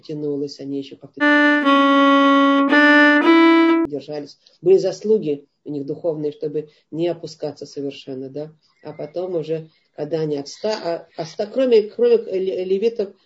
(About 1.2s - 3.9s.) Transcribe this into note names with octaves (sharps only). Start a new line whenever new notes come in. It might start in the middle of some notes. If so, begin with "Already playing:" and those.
Already playing: D4
C#4
D4
E4